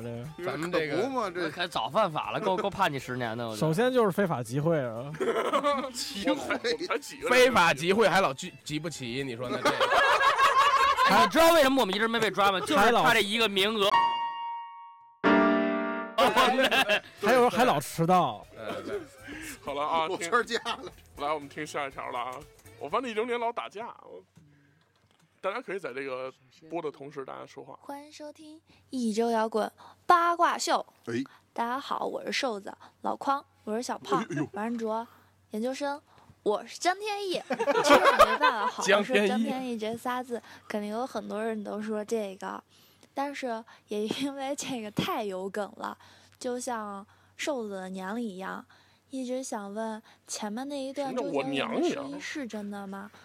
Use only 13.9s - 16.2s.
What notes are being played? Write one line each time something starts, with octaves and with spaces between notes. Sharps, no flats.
A#5 C#6
G3 A3 A#3 D4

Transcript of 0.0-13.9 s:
这个咱们这个可不嘛，这还早犯法了，够够判你十年的。首先就是非法集会啊，集会非法集会还老聚集不齐，你说那这你知道为什么我们一直没被抓吗？就是还差这一个名额。